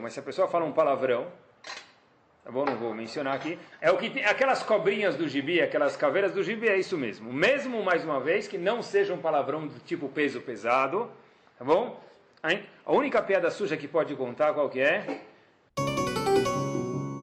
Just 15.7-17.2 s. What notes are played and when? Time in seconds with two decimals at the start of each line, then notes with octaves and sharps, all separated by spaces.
15.77 C#2 C#5
15.87 D5
15.97 B2 F#3 C#5
16.07 B4
16.16 C#2 A4
16.26 G4
16.36 B2 F#3 B4
16.45 C#5
16.55 C#2
16.75 B2 F#3
16.93 C#2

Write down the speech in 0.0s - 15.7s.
Mas se a pessoa fala um palavrão, tá bom? Não vou mencionar aqui. É o que tem, aquelas cobrinhas do gibi, aquelas caveiras do gibi, é isso mesmo. Mesmo, mais uma vez, que não seja um palavrão do tipo peso pesado, tá bom? A única piada suja que pode contar, qual que é?